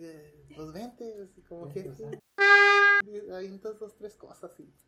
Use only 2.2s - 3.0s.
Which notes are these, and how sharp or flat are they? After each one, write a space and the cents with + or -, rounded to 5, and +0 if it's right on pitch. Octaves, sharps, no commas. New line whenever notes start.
G#4 -45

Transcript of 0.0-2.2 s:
eh, Pues vente, así como que